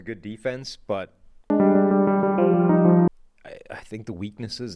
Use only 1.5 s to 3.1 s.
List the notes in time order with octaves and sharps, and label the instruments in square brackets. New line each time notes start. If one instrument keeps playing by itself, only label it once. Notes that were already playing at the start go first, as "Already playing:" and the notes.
Already playing: [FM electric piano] G#3 [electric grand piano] D4
[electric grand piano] G3
G3
G3
G3
G3
[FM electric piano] F3 [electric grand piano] F4
[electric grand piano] G3
D#4
F3